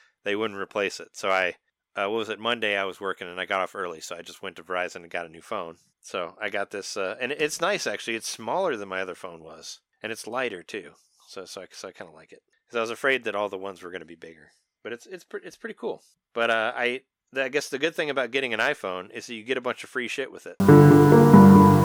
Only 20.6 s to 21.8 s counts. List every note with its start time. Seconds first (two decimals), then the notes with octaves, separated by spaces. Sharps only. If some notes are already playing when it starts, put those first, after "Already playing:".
Already playing: G2
20.68 D3
20.91 D3
21.12 A#3
21.34 G2
21.55 D3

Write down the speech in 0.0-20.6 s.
they wouldn't replace it. So I, uh, what was it, Monday I was working and I got off early, so I just went to Verizon and got a new phone. So I got this, uh, and it's nice actually. It's smaller than my other phone was, and it's lighter too. So so I, so I kind of like it because I was afraid that all the ones were going to be bigger, but it's it's pretty it's pretty cool. But uh, I I guess the good thing about getting an iPhone is that you get a bunch of free shit with it.